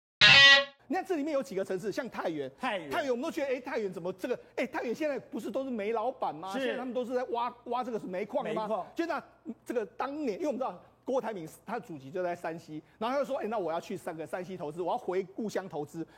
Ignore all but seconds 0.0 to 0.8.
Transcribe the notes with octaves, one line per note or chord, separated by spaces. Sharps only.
G#3
C3
C#4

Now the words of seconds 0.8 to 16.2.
你看这里面有几个城市，像太原，太原，太原，我们都觉得，哎、欸，太原怎么这个？哎、欸，太原现在不是都是煤老板吗？现在他们都是在挖挖这个是煤矿的吗？就那这个当年，因为我们知道郭台铭他祖籍就在山西，然后他就说，哎、欸，那我要去三个山西投资，我要回故乡投资。